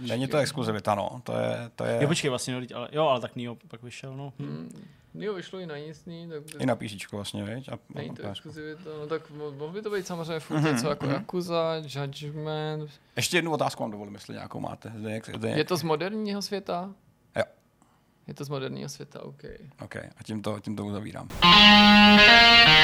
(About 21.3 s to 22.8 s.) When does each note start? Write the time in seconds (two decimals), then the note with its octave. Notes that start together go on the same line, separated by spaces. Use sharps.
21.44 F3
21.52 G#3
22.19 G#3
22.28 A#3
22.67 D#3